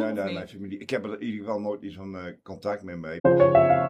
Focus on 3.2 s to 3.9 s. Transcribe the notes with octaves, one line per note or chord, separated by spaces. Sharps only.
C#3 F3 C5
C#5
E5
F5